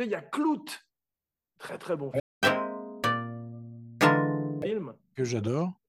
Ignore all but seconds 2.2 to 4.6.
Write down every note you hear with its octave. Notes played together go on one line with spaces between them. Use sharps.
G#3 A#3 C4 E5 G5
A#2 D5
D3 E3 G#3 F4 A#4 A5